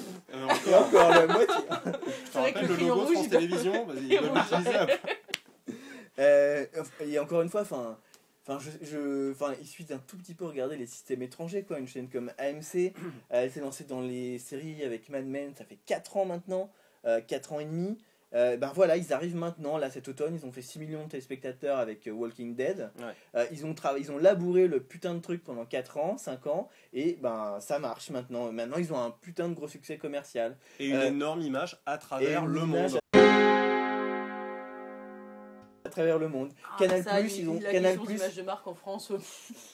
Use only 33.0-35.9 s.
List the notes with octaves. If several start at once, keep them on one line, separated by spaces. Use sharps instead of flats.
G#3 C4 F#4 G#4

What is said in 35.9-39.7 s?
à travers le monde. Ah, Canal+, ça, ils ont- la Canal+, d'image de marque en France.